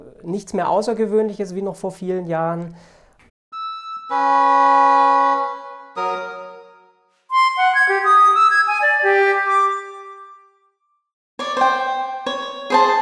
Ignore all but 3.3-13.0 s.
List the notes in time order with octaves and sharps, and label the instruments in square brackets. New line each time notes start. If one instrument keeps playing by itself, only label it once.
[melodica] E6
C#4 B4
F#3 A#4 D#6
[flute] C6
F#5
G#6
G4
D#6
E6
G#6
G#5
D5
G4
D6
[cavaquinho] C#5 D5
C5 G5
C#5
G#4 C5 A5